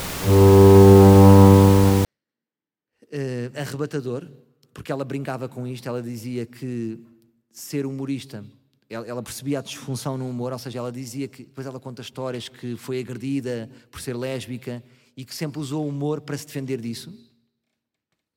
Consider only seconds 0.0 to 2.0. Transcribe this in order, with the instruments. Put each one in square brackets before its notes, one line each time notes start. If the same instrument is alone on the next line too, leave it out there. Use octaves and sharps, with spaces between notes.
[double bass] G2 G3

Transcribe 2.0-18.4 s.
uh, arrebatador, porque ela brincava com isto. Ela dizia que ser humorista, ela, ela, percebia a disfunção no humor, ou seja, ela dizia que. Depois ela conta histórias que foi agredida por ser lésbica e que sempre usou o humor para se defender disso.